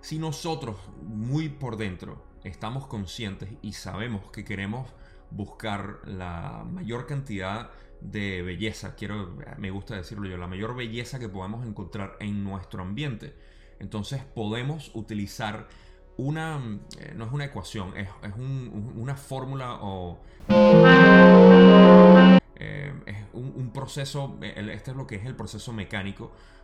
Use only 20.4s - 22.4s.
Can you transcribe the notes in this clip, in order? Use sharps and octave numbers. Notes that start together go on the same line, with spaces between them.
F3 G#3
A#2
E3
C4
F3
F#3
G#3
F3
A#2
C4
G#3
F3
A2
C4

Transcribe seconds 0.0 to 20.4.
Si nosotros muy por dentro estamos conscientes y sabemos que queremos buscar la mayor cantidad de belleza, quiero, me gusta decirlo yo, la mayor belleza que podamos encontrar en nuestro ambiente, entonces podemos utilizar una, eh, no es una ecuación, es, una fórmula o